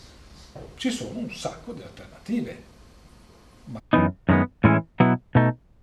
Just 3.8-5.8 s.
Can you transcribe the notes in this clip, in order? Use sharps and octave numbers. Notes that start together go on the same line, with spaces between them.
F#2 E3 B3 D#4
F#2 D#3 G#3 B3
A2 E3 G#3 C#4 E4
B2 F#3 B3 E4
B2 A3 D#4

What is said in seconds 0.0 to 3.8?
ci sono un sacco di alternative, ma